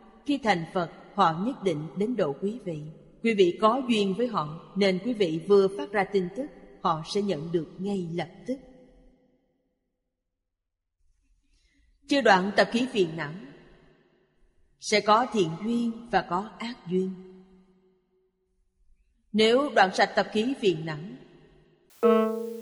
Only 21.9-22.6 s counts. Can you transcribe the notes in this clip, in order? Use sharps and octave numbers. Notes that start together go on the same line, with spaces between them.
A3 A#4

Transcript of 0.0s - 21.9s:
Khi thành Phật, họ nhất định đến độ quý vị. Quý vị có duyên với họ, Nên quý vị vừa phát ra tin tức, Họ sẽ nhận được ngay lập tức. Chưa đoạn tập khí phiền não. Sẽ có thiện duyên và có ác duyên nếu đoạn sạch tập khí phiền não